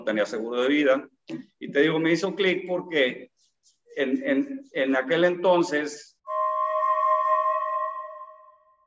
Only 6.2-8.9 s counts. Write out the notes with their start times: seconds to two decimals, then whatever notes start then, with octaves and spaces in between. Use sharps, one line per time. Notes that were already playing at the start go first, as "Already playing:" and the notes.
6.27 D#5 C6 C#6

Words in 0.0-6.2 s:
tenía seguro de vida. Y te digo, me hizo clic porque en, aquel entonces,